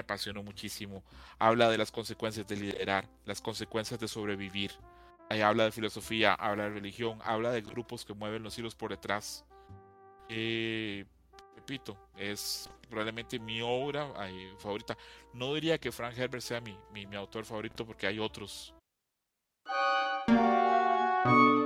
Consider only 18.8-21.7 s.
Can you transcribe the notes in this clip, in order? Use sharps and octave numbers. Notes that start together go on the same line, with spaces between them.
C#5 G5 D#6 F#6
A#3 F#4 G4 D5 F5
G#5
B2 D4 A4 C#6 D#6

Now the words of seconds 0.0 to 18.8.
apasionó muchísimo. Habla de las consecuencias de liderar, las consecuencias de sobrevivir. Ahí habla de filosofía, habla de religión, habla de grupos que mueven los hilos por detrás. Eh, repito, es probablemente mi obra eh, favorita. No diría que Frank Herbert sea mi, mi, mi, autor favorito porque hay otros,